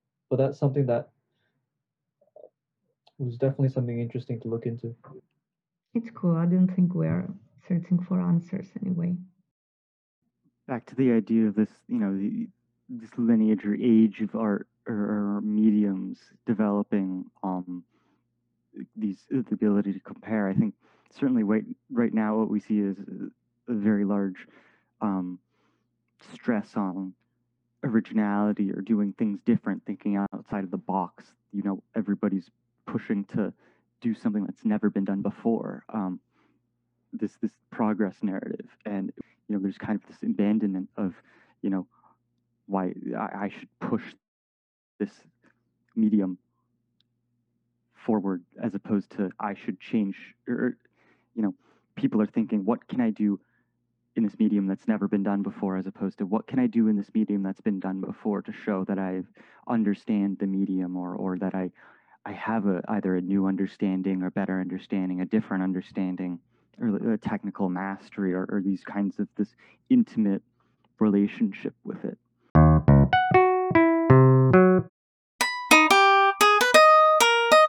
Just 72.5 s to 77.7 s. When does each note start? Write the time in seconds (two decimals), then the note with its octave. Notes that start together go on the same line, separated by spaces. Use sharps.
72.55 D#2
72.88 C#2
73.13 F#5
73.34 F#4
73.75 E4
74.10 C3
74.53 F#3
75.41 B5
75.71 D#4
75.91 G4
76.41 G#4
76.61 B4
76.74 D#5
77.20 A#4
77.52 D#5